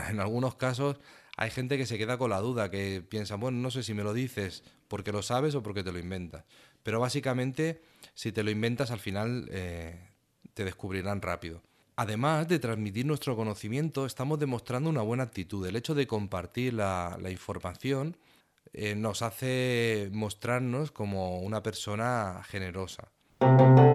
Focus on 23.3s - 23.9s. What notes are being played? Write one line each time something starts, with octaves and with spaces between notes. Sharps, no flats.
C3
C3
D3